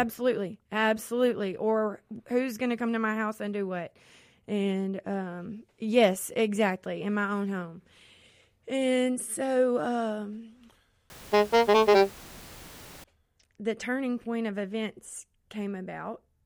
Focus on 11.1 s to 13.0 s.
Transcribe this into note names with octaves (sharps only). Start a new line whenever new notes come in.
G#3
A#3
G#3
A3
G#3
G3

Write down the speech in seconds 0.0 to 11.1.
Absolutely. Absolutely. Or who's going to come to my house and do what? And um, yes, exactly, in my own home. And so um,